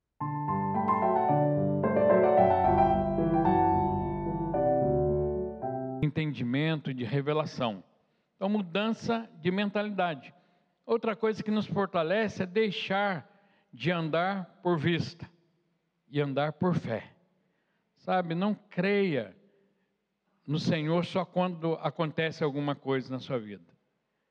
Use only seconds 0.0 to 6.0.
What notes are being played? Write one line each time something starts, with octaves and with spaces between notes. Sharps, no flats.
D3 A5 C6
G2 A5 C6
A3 G5 B5
A5 C6
F#3 E5 G5
F#5 A5
D3 D5
G2
A3 C5
D5
F#3 C5 E5
D5 F#5
F#2 E5 G5
F#5 A5
G1 E5 G5
E5 G5
G1
E3
G5
F#2 F#5 A5
G1
G1
E3
C3 D5 F#5
D2
A3
F#3
C3 E5 G5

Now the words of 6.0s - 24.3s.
entendimento, de revelação. Então, mudança de mentalidade. Outra coisa que nos fortalece é deixar de andar por vista e andar por fé. Sabe, não creia no Senhor só quando acontece alguma coisa na sua vida.